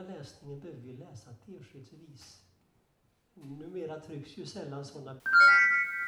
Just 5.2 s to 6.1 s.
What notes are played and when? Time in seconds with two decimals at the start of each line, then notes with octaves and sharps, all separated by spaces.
5.26 G6
5.33 F6
5.40 C#7
5.47 B6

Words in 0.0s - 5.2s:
läsningen behöver vi läsa teskedsvis. Numera trycks ju sällan sådana